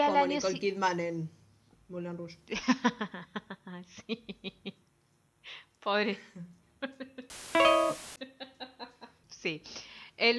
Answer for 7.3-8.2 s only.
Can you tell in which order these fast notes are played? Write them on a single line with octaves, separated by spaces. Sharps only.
E4 C#5 D#5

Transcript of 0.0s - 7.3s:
al Como año Nicole si- Kidman en Moulin Rouge. sí. Pobre.